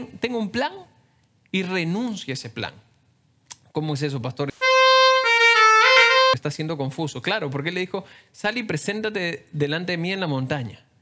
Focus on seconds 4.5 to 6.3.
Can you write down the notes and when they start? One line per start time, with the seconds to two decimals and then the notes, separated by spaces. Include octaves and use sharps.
4.62 C5
5.24 A#4
5.39 A#4
5.55 A4
5.85 C5
5.97 A#4
6.10 C5